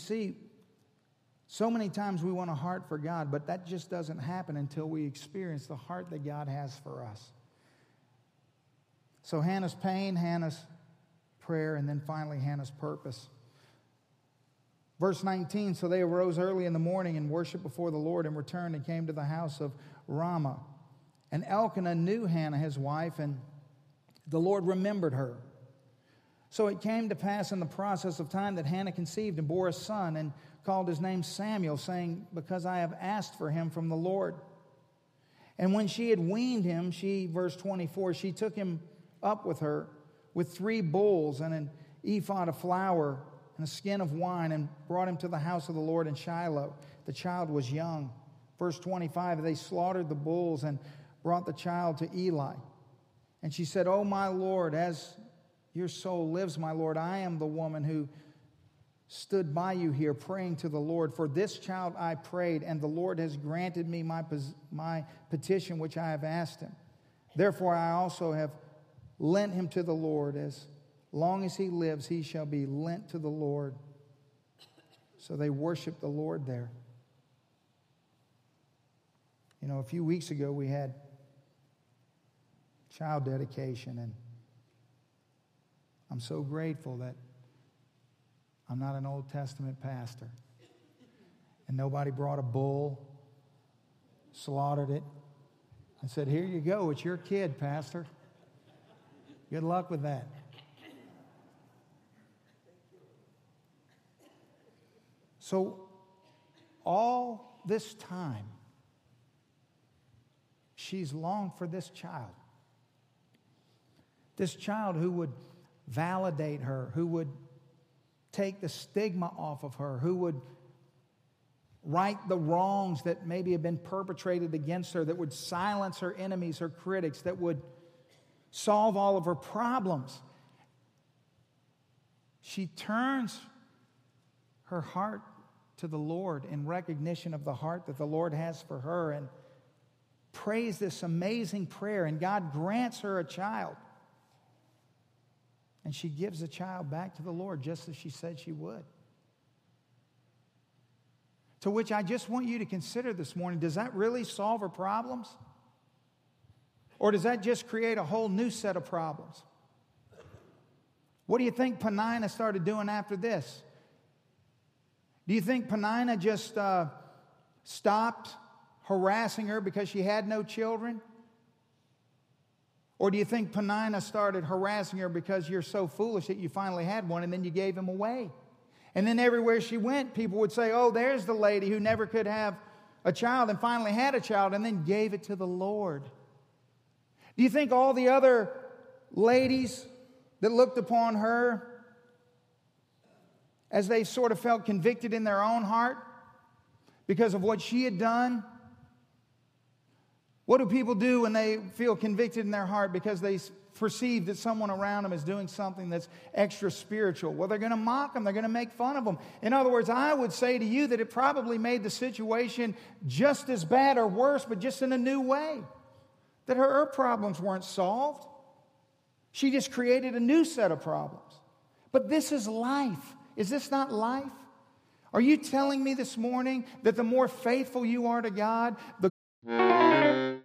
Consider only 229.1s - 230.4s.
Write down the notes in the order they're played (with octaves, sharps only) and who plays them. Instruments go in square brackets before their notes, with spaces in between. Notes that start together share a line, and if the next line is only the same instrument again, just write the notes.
[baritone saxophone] A#2
[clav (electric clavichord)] F#4
[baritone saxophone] B2 [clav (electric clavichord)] F4
[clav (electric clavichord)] E4
[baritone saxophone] C#3 [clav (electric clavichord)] D#4
[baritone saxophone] C3 [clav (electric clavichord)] D4